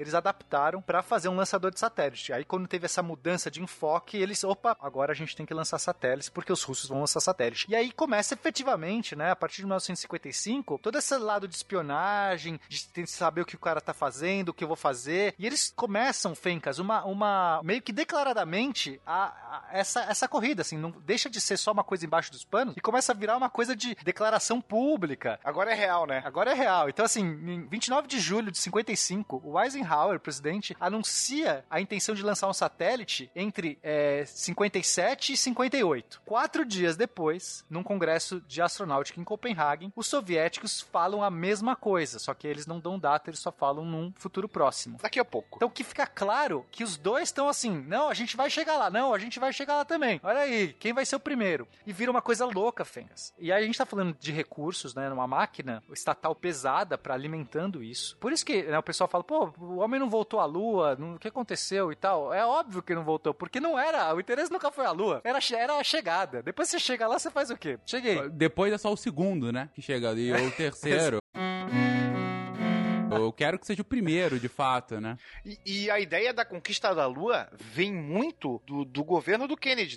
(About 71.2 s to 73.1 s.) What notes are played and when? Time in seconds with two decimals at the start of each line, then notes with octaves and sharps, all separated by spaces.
71.35 F#3
71.70 B2 B3 C#4
72.11 F#3
72.56 F3 F#3 A3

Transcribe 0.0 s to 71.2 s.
Eles adaptaram para fazer um lançador de satélite. Aí, quando teve essa mudança de enfoque, eles, opa, agora a gente tem que lançar satélites, porque os russos vão lançar satélite. E aí começa efetivamente, né, a partir de 1955, todo esse lado de espionagem, de tem que saber o que o cara tá fazendo, o que eu vou fazer. E eles começam, Fencas, uma, uma meio que declaradamente a, a- essa, essa corrida, assim, não deixa de ser só uma coisa embaixo dos panos e começa a virar uma coisa de declaração pública. Agora é real, né? Agora é real. Então, assim, em 29 de julho de 55, o Eisenhower, presidente, anuncia a intenção de lançar um satélite entre é, 57 e 58. Quatro dias depois, num congresso de astronáutica em Copenhague, os soviéticos falam a mesma coisa, só que eles não dão data, eles só falam num futuro próximo. Daqui a pouco. Então que fica claro que os dois estão assim, não, a gente vai chegar lá, não, a gente vai chegar lá também. Olha aí, quem vai ser o primeiro? E vira uma coisa louca, Fengas. E aí a gente tá falando de recursos, né, numa máquina estatal pesada para alimentando isso. Por isso que né, o pessoal fala, pô, o homem não voltou à lua, não- o que aconteceu e tal? É óbvio que não voltou, porque não era, o interesse nunca foi a lua, era, era a chegada. Depois você chega lá, você faz o quê? Cheguei. Depois é só o segundo, né? Que chega ali, ou o terceiro.